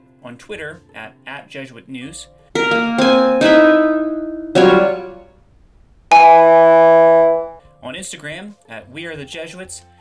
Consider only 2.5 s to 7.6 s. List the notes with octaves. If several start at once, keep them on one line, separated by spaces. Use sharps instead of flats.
A#4
A#3
C4 G#5
D#4 E4 B4 E5
F#3 G3 F4 C#5
E3 G#5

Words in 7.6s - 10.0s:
on Instagram at We Are the Jesuits,